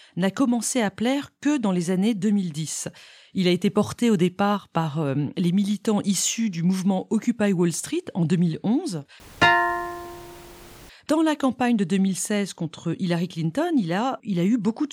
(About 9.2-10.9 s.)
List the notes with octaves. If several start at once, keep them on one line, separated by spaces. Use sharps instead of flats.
F4 A#5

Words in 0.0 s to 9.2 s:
n'a commencé à plaire que dans les années 2010. Il a été porté au départ par euh, les militants issus du mouvement Occupy Wall Street en 2011.